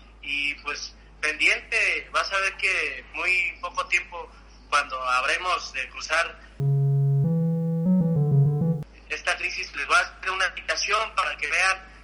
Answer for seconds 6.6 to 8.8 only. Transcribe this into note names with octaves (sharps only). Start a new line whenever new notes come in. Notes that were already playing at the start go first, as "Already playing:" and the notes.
Already playing: C#3
E3
F#3
E3
D3
C#3
D3
E3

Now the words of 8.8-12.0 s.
esta crisis, les voy a hacer una invitación para que vean